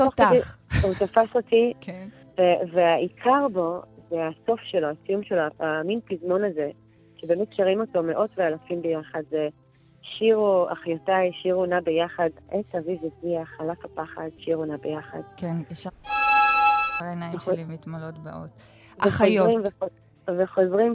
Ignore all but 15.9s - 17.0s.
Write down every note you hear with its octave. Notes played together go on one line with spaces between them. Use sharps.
G#5 E6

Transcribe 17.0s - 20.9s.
העיניים. שלי מתמלאות באות. אחיות. וחוז- וחוזרים